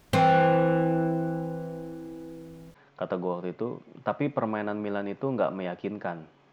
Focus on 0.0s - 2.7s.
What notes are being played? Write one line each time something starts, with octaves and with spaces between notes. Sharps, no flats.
E3 C4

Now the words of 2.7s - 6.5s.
kata gue waktu itu tapi permainan Milan itu nggak meyakinkan.